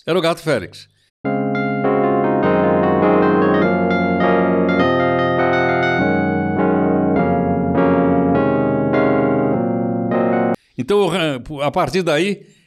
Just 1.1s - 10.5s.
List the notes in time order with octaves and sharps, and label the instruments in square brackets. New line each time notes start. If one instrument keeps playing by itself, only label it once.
[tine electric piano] C#3 G#3 C4 F5
F5
C#3 G#3 C4 F#4
F4
D#4
F#2 D#3 G#3 C4 D#4
F4
F#4
F#2 D#3 G#3 C4 G#4
C5
C#5
D#5
F#2 F3 A#3 C#4 F5
F5
F#2 F3 A#3 C#4 D#5
F5
C3 F3 C4 D#5
F5
D#5
C3 F3 C4 F#5
F#5
F5
F#5
F#2 D#3 G#3 C#4
F#2 D#3 G#3 C#4
F2 C#3 F#3 A#3 C#4 F5
F2 C#3 F#3 A#3 C#4
C3 D#3 G#3 C#4
C3 D#3 G#3 C#4 F5
A#2 F#3 C4
A#2 F#3 C4 D#5
F#5